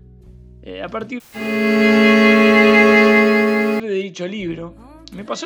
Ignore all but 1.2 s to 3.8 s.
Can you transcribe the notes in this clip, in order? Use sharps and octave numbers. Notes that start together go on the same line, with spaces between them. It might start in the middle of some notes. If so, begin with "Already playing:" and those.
A3 C#4 G#4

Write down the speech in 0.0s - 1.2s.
Eh, a partir